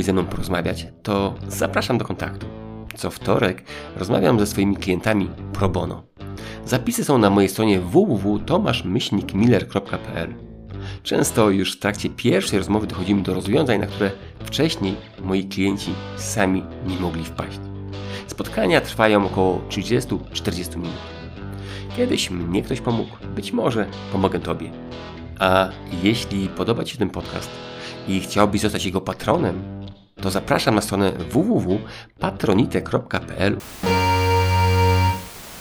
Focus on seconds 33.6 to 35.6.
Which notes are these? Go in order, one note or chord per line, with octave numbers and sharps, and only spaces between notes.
F#2 A#4